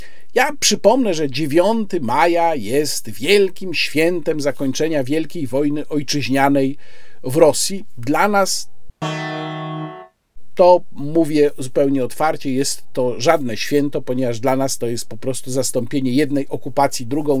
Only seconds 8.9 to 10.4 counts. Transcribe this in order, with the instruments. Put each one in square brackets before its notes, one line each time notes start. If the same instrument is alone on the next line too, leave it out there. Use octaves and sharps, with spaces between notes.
[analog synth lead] D#3 [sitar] F#3 A3